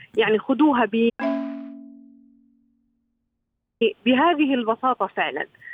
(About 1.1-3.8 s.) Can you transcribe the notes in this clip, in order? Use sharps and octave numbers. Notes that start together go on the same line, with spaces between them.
A#3 C#4 E5